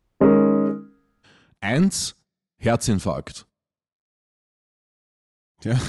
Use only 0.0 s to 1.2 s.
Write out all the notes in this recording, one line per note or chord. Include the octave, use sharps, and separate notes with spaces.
D#3 G#3 C#4 A#4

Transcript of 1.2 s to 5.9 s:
Eins, Herzinfarkt. Ja.